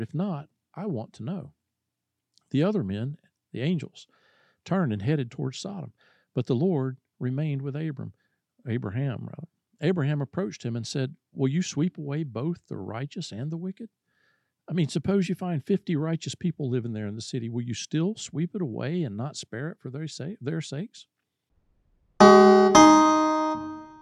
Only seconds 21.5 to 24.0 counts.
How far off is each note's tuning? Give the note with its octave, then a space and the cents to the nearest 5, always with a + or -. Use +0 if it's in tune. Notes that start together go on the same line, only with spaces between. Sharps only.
G#3 +0 F#4 +45
D#4 +0 G#5 +0 C6 +0